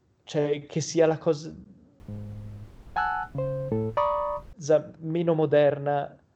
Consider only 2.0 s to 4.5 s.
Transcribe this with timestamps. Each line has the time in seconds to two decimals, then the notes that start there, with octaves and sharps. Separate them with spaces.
2.08 G#2
2.96 F#5 G#5 A5 E6 F#6
3.35 C#3 C5
3.72 A2 A4
3.97 D5 A#5 B5 C#6 D#6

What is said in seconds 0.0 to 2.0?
cioè, che sia la cosa